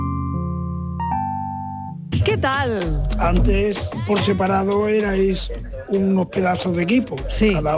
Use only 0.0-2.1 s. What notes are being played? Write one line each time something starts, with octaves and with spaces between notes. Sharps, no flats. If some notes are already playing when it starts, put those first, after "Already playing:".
Already playing: E2 C3 F3 A3 C#4 C6 D6
E2 C#3 F3
A#5
G2 D3 G3 B3 G5 A5
D3 F3